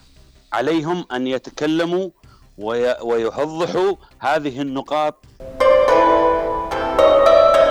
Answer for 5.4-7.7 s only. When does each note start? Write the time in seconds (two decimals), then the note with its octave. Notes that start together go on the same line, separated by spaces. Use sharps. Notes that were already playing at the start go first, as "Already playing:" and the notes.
Already playing: C3
5.60 C5 D5
5.88 C3 E3 G3 A4 B4
6.71 C3 E3 G3 A4
6.99 C#5 D#5
7.26 D5 E5
7.54 C3 C#5 D#5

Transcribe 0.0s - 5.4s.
عليهم أن يتكلموا وي... ويوضحوا هذه النقاط